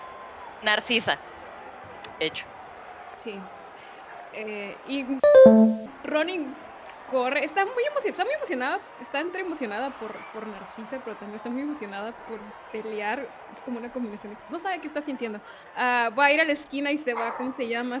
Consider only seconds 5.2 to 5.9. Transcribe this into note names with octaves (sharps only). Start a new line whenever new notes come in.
D5
C5
A3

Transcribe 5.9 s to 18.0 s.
Ronnie corre, está muy emocionada, está muy emocionada, está entre emocionada por, por Narcisa, pero también está muy emocionada por pelear. Es como una combinación. No sabe qué está sintiendo. Ah, va a ir a la esquina y se va, ¿cómo se llama?